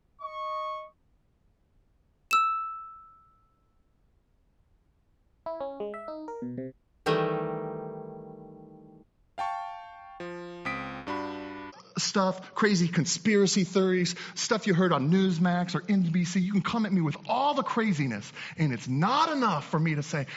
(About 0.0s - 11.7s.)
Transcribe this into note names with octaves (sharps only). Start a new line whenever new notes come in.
D#5 C#6
E6 E7
E4
C#4
G#3
E5
D#4
A#4
B2
C3
D#3 E3 G3 A3 D#4
F5 G5 A5 C#6
F3
C#2 C4 D#6 B6 D7
G2 D4 F#4 B5